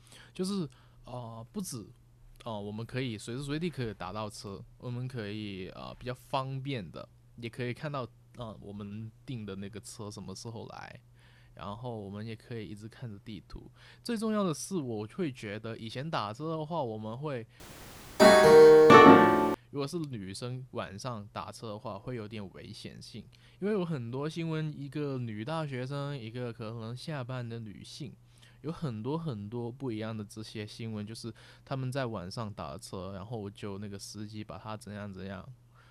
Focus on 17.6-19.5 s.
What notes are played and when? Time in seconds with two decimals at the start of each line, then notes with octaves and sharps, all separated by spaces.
18.20 G3 A3 D#4 F#4 G#5
18.43 D#3
18.90 D4 F#4 A4
19.06 A2 F3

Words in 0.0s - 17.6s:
就是啊、呃，不止哦、我们可以随时随地可以打到车，我们可以啊、呃、比较方便的，也可以看到啊、我们订的那个车什么时候来。然后我们也可以一直看着地图。最重要的是，我会觉得以前打车的话，我们会